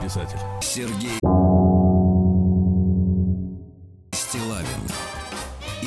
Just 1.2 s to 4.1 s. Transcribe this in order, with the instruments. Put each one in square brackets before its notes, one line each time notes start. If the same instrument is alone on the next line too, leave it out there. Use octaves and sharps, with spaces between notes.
[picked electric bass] E1 F#2